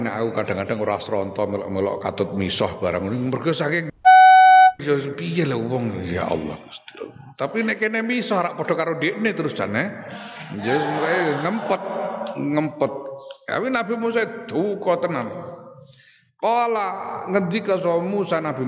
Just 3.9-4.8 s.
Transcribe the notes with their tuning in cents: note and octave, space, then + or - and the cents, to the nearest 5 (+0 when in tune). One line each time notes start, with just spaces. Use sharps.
F#5 +25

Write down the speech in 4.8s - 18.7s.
ya piye lho wong ya Allah Tapi nek kene misoh rak padha karo dekne terus jane. Ya ngempet ngempet. Tapi Nabi Musa duka tenan. Kala ngendika sapa Musa Nabi